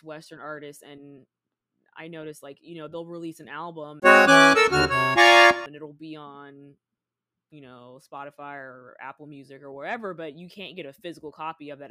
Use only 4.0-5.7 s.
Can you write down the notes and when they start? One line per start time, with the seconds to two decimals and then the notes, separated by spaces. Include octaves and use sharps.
4.04 G#3 C4 F#4 C#5
4.27 E3 C#4 G#5 D6 F#6
4.55 A4 A#4 E6
4.72 D#2 D3 F#4 F6
4.90 C3 C#5
5.17 F4 D5 F5 G#5 A#5 C#6